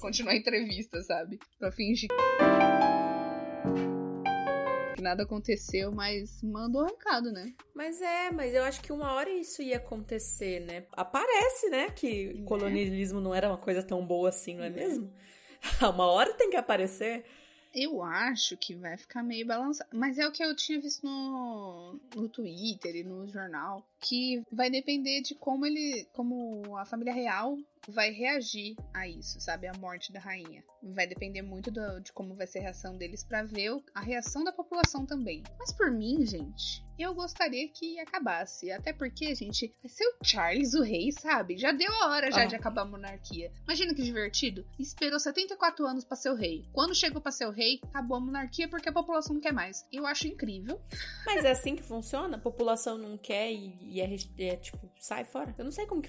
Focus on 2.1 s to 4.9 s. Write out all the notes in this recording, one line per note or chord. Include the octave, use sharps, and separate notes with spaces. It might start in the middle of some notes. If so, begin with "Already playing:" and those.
Already playing: B4
C5
D#3 G3 C4 E4 D5
G5
G#5
C#3 F#3 A#3
G5
C#5
C5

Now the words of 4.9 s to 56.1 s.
que nada aconteceu, mas mandou um recado, né? Mas é, mas eu acho que uma hora isso ia acontecer, né? Aparece, né, que né? colonialismo colonialismo não era uma coisa tão boa assim, não é mesmo? Uma hora tem que aparecer. Eu acho que vai ficar meio balançado. Mas é o que eu tinha visto no, no Twitter e no jornal. Que vai depender de como ele. como a família real vai reagir a isso, sabe? A morte da rainha. Vai depender muito do, de como vai ser a reação deles para ver a reação da população também. Mas por mim, gente, eu gostaria que acabasse. Até porque, gente, vai ser o Charles o rei, sabe? Já deu a hora já ah. de acabar a monarquia. Imagina que divertido. Esperou 74 anos para ser o rei. Quando chegou para ser o rei, acabou a monarquia porque a população não quer mais. Eu acho incrível. Mas é assim que funciona? A população não quer e, e é, é, tipo, sai fora? Eu não sei como que